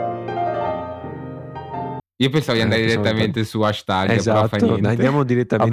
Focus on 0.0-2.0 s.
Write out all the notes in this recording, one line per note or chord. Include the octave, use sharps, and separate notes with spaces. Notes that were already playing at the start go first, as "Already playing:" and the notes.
Already playing: A#2 F3 C5 D5 D#5 F5
F3 G5
F5
D#5
D5 F5
A5
F2 D#5 G5
C3 D#3
F2
G5 A#5
A#5
C3 D#3 F5 A5